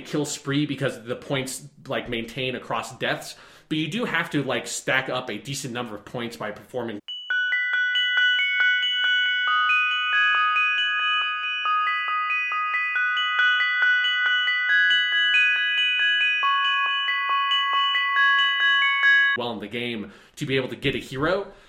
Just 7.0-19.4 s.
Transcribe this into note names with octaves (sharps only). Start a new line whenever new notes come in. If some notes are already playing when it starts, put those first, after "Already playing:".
F#7
F#6
B6
F#6
F#7
F#6
C#7
F#6
F#7
F#6
C#7
D#6
D#7
F#7
G#6
D#6
D#7
F#7
G#6
D#6
D#7
D#6
B6
D#6
D#7
D#6
B6
F#6
F#7
F#6
B6
F#6
F#7
F#6
B6
G#6
F#7
G#6
D#7
G#6
F#7
G#6
D#7
C#6
F#7
C#6
B6
C#6
F#7
C#6
B6
G#6
F#7
G#6
C#7
G#6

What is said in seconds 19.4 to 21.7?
well in the game to be able to get a hero